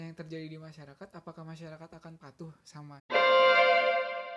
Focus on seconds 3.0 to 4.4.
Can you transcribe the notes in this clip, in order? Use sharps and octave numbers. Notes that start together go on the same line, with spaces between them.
C5 D5 F5